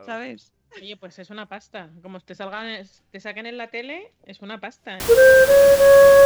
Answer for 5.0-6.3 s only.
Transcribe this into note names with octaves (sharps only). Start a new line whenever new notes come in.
A#4
C5
C#5
C#5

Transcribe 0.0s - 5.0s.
¿sabes? Oye, pues es una pasta. Como te salgan, te saquen en la tele, es una pasta.